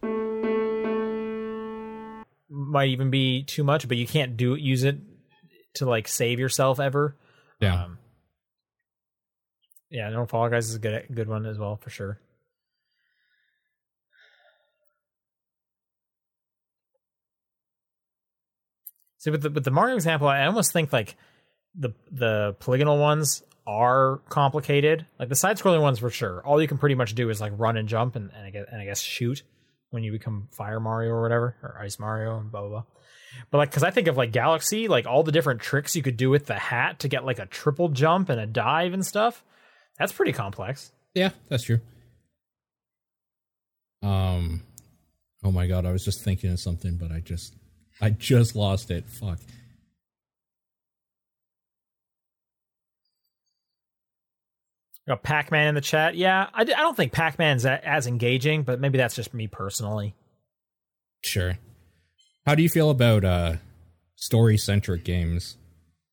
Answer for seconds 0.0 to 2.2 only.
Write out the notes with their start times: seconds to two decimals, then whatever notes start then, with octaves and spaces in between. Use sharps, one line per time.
0.03 A3
0.43 A3
0.84 A3